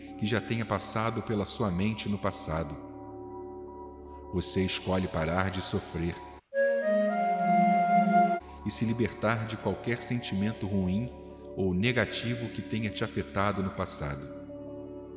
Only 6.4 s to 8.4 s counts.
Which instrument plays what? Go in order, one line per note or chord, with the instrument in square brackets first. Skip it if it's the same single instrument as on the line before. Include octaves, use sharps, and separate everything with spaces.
[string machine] A#3 [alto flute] C#5
[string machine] G#3 [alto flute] D#5
[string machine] F#3 [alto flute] F5
[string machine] F3 [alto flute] F5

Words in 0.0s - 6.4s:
que já tenha passado pela sua mente no passado. Você escolhe parar de sofrer